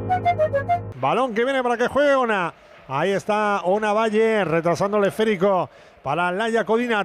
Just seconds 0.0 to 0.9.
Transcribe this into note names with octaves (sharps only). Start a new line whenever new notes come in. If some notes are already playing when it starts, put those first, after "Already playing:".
Already playing: G#1 F#2 F3 G#3 C4
F#5
F5
D#5
C#5
F5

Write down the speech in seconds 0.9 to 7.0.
Balón que viene para que juegue Ona. Ahí está Ona Valle retrasando el esférico para Laia Codina.